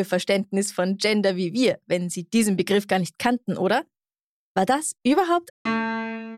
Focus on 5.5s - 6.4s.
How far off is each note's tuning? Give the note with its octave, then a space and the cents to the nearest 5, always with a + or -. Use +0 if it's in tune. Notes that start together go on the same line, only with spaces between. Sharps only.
A3 +35